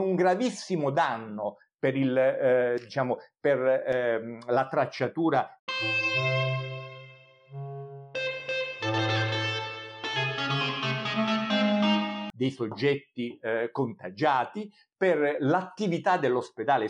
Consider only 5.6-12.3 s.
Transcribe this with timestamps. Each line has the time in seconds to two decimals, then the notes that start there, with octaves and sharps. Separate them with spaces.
5.69 C5
5.81 A2
6.15 C3
7.49 C#3
8.15 C5
8.49 C5
8.82 A2 A4
8.94 A4
8.99 C5
9.10 A4
9.16 C5
9.32 A4
10.04 A4
10.16 C3 G#4
10.38 C#4
10.49 C#3 C#4
10.61 C4
10.83 C3 A3
11.05 G#3
11.16 A3
11.28 A3
11.50 G#3 C4
11.83 D#4